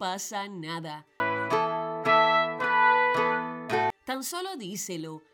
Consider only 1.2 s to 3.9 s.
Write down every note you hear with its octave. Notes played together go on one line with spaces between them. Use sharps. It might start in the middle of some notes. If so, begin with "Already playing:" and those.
Already playing: A2 E3 C#4 E4 B4
E3 B3 E4 A4
E3 B3 E4 A4 E5
E3 B3 A4 B4
E3 B3 A4
A2 A3 F#4 A4